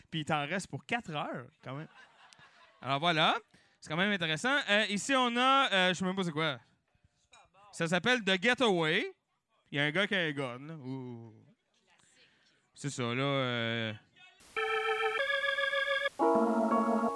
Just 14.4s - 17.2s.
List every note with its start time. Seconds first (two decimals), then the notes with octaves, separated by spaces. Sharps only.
14.57 A4 G5
15.19 C#5 D6 G#6
16.19 C#4 E4 A#4
16.35 A3 A#3
16.71 C#5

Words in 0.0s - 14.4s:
Puis il t'en reste pour quatre heures, quand même. Alors voilà. C'est quand même intéressant. Euh, ici, on a... euh, je sais même pas c'est quoi. Ça s'appelle The Getaway. Il y a un gars qui a un gun. C'est ça, là. euh,